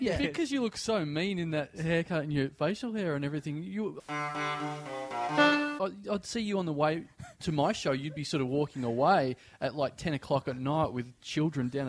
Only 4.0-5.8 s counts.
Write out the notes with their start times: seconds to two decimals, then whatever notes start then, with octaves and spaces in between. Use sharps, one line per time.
4.09 D3
4.35 D3 G3
4.60 D3
4.86 C3
5.11 A#2
5.29 D3
5.37 C3 F3 D4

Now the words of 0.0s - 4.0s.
Yeah. Because you look so mean in that haircut and your facial hair and everything, you,